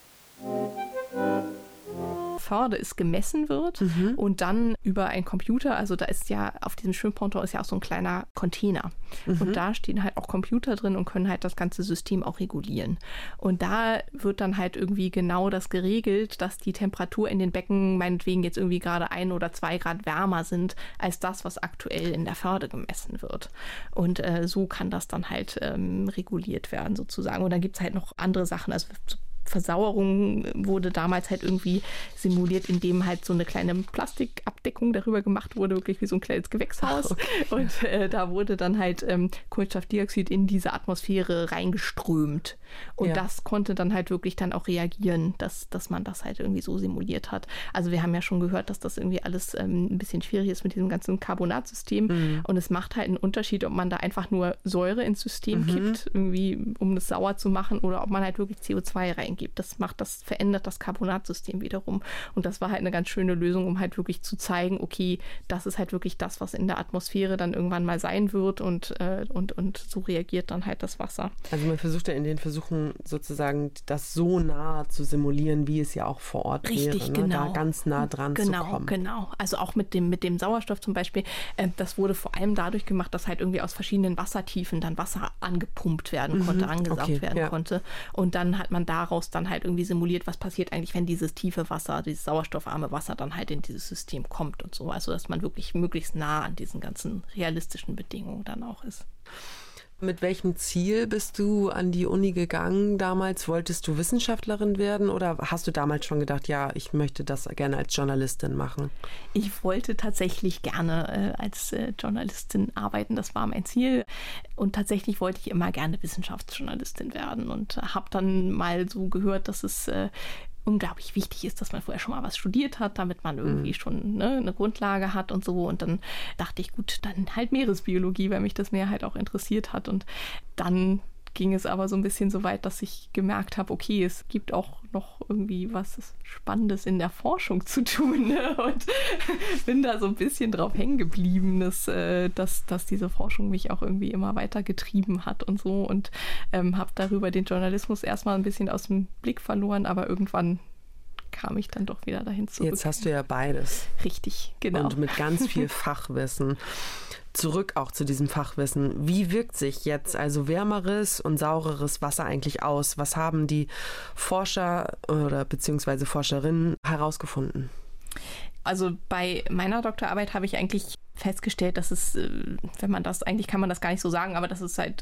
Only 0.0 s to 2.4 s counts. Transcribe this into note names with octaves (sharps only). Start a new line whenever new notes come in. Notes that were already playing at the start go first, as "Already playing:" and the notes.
B2 G#3 C4
G5
C5
G#2 G3 C4 B4
F2 C3 F3 G#4
G4
F4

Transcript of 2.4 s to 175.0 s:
Förde ist, gemessen wird mhm. und dann über einen Computer, also da ist ja auf diesem Schwimmponton ist ja auch so ein kleiner Container. Mhm. Und da stehen halt auch Computer drin und können halt das ganze System auch regulieren. Und da wird dann halt irgendwie genau das geregelt, dass die Temperatur in den Becken meinetwegen jetzt irgendwie gerade ein oder zwei Grad wärmer sind als das, was aktuell in der Förde gemessen wird. Und äh, so kann das dann halt ähm, reguliert werden sozusagen. Und dann gibt es halt noch andere Sachen, also Versauerung wurde damals halt irgendwie simuliert, indem halt so eine kleine Plastikabdeckung darüber gemacht wurde, wirklich wie so ein kleines Gewächshaus. Okay. Und äh, da wurde dann halt ähm, Kohlenstoffdioxid in diese Atmosphäre reingeströmt. Und ja. das konnte dann halt wirklich dann auch reagieren, dass, dass man das halt irgendwie so simuliert hat. Also wir haben ja schon gehört, dass das irgendwie alles ähm, ein bisschen schwierig ist mit diesem ganzen Carbonatsystem. Mhm. Und es macht halt einen Unterschied, ob man da einfach nur Säure ins System mhm. kippt, irgendwie, um das sauer zu machen, oder ob man halt wirklich CO2 reingibt gibt. Das macht das, verändert das Carbonatsystem wiederum. Und das war halt eine ganz schöne Lösung, um halt wirklich zu zeigen, okay, das ist halt wirklich das, was in der Atmosphäre dann irgendwann mal sein wird und, äh, und, und so reagiert dann halt das Wasser. Also man versucht ja in den Versuchen sozusagen das so nah zu simulieren, wie es ja auch vor Ort Richtig, wäre. Ne? genau. Da ganz nah dran genau, zu kommen. Genau, genau. Also auch mit dem, mit dem Sauerstoff zum Beispiel, äh, das wurde vor allem dadurch gemacht, dass halt irgendwie aus verschiedenen Wassertiefen dann Wasser angepumpt werden konnte, mhm, angesaugt okay, werden ja. konnte. Und dann hat man daraus dann halt irgendwie simuliert, was passiert eigentlich, wenn dieses tiefe Wasser, dieses sauerstoffarme Wasser dann halt in dieses System kommt und so. Also dass man wirklich möglichst nah an diesen ganzen realistischen Bedingungen dann auch ist. Mit welchem Ziel bist du an die Uni gegangen damals? Wolltest du Wissenschaftlerin werden oder hast du damals schon gedacht, ja, ich möchte das gerne als Journalistin machen? Ich wollte tatsächlich gerne äh, als äh, Journalistin arbeiten, das war mein Ziel. Und tatsächlich wollte ich immer gerne Wissenschaftsjournalistin werden und habe dann mal so gehört, dass es äh, unglaublich wichtig ist, dass man vorher schon mal was studiert hat, damit man irgendwie mhm. schon ne, eine Grundlage hat und so. Und dann dachte ich, gut, dann halt Meeresbiologie, weil mich das mehr halt auch interessiert hat. Und dann ging es aber so ein bisschen so weit, dass ich gemerkt habe, okay, es gibt auch noch irgendwie was Spannendes in der Forschung zu tun. Ne? Und bin da so ein bisschen drauf hängen geblieben, dass, äh, dass, dass diese Forschung mich auch irgendwie immer weiter getrieben hat und so. Und ähm, habe darüber den Journalismus erstmal ein bisschen aus dem Blick verloren, aber irgendwann kam ich dann doch wieder dahin zurück. Jetzt hast du ja beides. Richtig, genau. Und mit ganz viel Fachwissen zurück auch zu diesem Fachwissen. Wie wirkt sich jetzt also wärmeres und saureres Wasser eigentlich aus? Was haben die Forscher oder beziehungsweise Forscherinnen herausgefunden? Also bei meiner Doktorarbeit habe ich eigentlich festgestellt, dass es, äh, wenn man das, eigentlich kann man das gar nicht so sagen, aber dass es halt